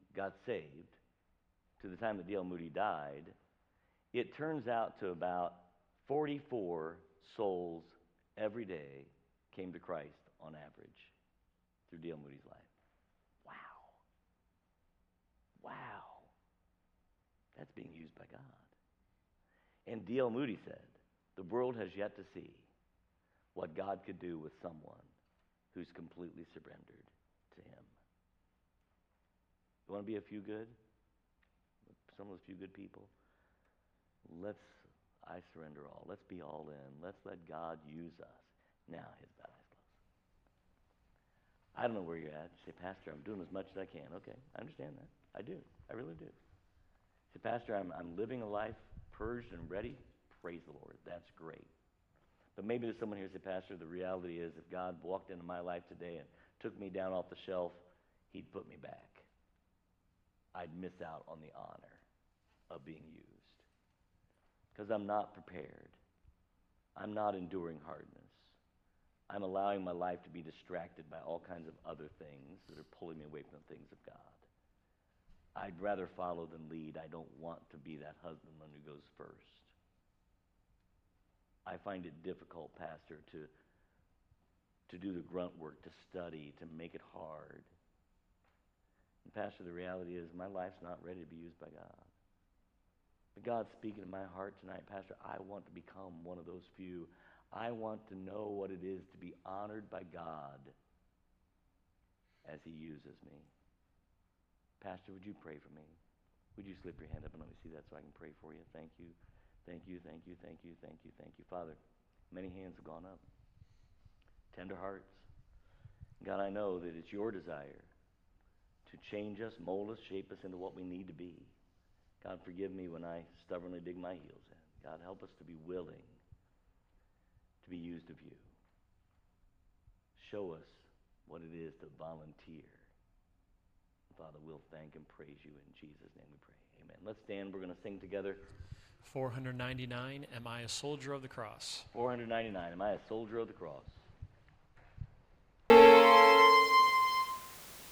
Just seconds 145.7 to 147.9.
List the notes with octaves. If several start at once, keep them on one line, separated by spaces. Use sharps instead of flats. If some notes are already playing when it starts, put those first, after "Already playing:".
Already playing: A#3 C#4 A4
C6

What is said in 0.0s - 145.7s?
got saved to the time that D.L. Moody died, it turns out to about 44 souls every day came to Christ on average through D.L. Moody's life. Wow. Wow. That's being used by God. And D.L. Moody said, The world has yet to see what God could do with someone who's completely surrendered to Him. You want to be a few good? Some of those few good people? Let's, I surrender all. Let's be all in. Let's let God use us. Now, his bad eyes closed. I don't know where you're at. You say, Pastor, I'm doing as much as I can. Okay, I understand that. I do. I really do. You say, Pastor, I'm, I'm living a life purged and ready. Praise the Lord. That's great. But maybe there's someone here who says, Pastor, the reality is if God walked into my life today and took me down off the shelf, he'd put me back. I'd miss out on the honor of being used. Because I'm not prepared. I'm not enduring hardness. I'm allowing my life to be distracted by all kinds of other things that are pulling me away from the things of God. I'd rather follow than lead. I don't want to be that husbandman who goes first. I find it difficult, Pastor, to, to do the grunt work, to study, to make it hard. And Pastor, the reality is my life's not ready to be used by God. But God's speaking to my heart tonight, Pastor. I want to become one of those few. I want to know what it is to be honored by God as He uses me. Pastor, would you pray for me? Would you slip your hand up and let me see that so I can pray for you? Thank you. Thank you, thank you, thank you, thank you, thank you. Father, many hands have gone up. Tender hearts. God, I know that it's your desire to change us, mold us, shape us into what we need to be. God, forgive me when I stubbornly dig my heels in. God, help us to be willing to be used of you. Show us what it is to volunteer. Father, we'll thank and praise you in Jesus' name we pray. Amen. Let's stand. We're going to sing together. 499 Am I a Soldier of the Cross? 499 Am I a Soldier of the Cross?